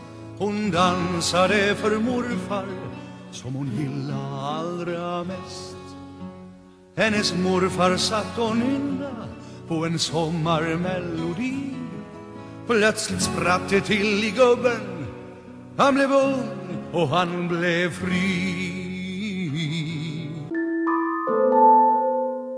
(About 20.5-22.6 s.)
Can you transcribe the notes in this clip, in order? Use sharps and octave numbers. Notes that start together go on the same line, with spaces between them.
E4 A6
B5 C6 D6 D#6 A6
A3 B3 A4 C5
A5
B3 C5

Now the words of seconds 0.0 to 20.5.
Hon dansade för morfar som hon gillade allra mest. Hennes morfar satt och nynna på en sommarmelodi. Plötsligt spratt det till i gubben. Han blev ung och han blev fri.